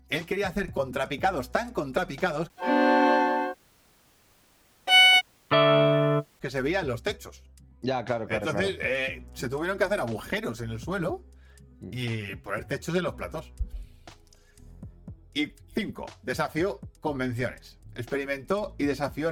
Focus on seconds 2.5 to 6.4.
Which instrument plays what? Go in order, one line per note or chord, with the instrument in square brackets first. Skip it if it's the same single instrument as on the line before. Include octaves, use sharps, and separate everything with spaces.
[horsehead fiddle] B3 D4 [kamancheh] F#4 C5 [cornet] A5
[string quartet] F#5
[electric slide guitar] D3 A4 D5 E5